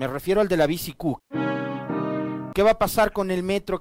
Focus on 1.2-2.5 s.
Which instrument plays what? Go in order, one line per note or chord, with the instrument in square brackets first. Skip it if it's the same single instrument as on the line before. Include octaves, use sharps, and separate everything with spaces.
[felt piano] C3 D#3 G3 A#3 [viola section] C#4
[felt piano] C3 D#3 G3 A#3 [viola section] D#4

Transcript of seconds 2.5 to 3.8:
¿Qué va a pasar con el metro?